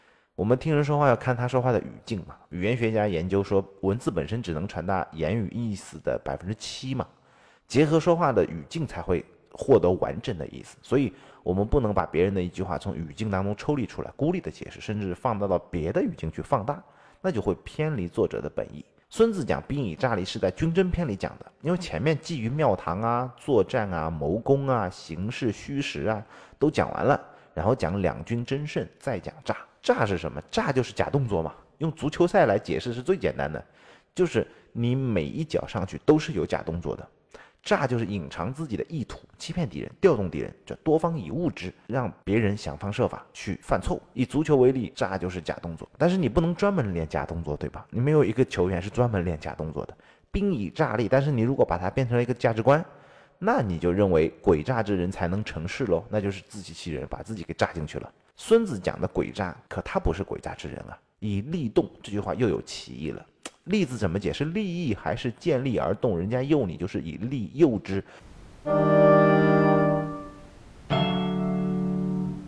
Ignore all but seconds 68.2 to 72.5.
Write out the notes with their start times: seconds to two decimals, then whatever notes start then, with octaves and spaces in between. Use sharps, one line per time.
68.67 D#3 G3 D4 D5
70.90 D2 D3 F#3 E5 F5 A5